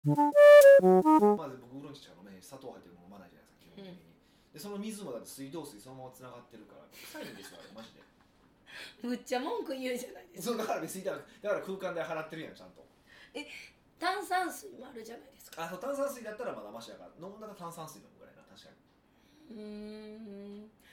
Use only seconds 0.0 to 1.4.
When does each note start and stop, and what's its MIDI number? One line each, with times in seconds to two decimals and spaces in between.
0.04 0.13 50
0.16 0.30 62
0.34 0.60 74
0.62 0.81 73
0.82 1.02 54
1.04 1.20 63
1.21 1.33 56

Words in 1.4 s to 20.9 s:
まず僕ウーロン茶しか飲めへん。し砂糖入ってるもの飲まないじゃないですか基本的に、でその水もだって水道水そのままつながってるから臭いんですよあれマジで。むっちゃ文句言うじゃないですか。そうだから別にだからだから空間代払ってるやんちゃんと。炭酸水もあるじゃないですか。あそう炭酸水だったらまだマシだから。飲んだら炭酸水飲むぐらいな確かに。うーん。